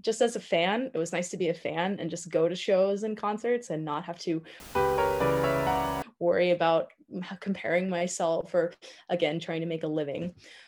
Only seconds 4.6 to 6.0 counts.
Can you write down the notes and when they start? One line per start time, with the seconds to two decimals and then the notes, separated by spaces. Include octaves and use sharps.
4.75 C#2 G4 B4
4.98 A#4 C#5
5.20 C#3 E3 B4 D5
5.43 C#5 E5
5.67 C#2 F#5 A#5